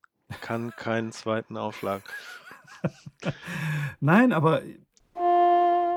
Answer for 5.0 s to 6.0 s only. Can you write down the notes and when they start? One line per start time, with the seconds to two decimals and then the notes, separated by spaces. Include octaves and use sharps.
5.19 F4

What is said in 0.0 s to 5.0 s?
Kann keinen zweiten Aufschlag. nein, aber